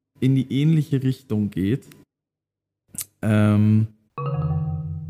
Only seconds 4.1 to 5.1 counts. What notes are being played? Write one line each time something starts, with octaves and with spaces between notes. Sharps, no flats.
C#3
D#3
F2
D#3
F#2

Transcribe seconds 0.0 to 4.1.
in die ähnliche Richtung geht, ähm,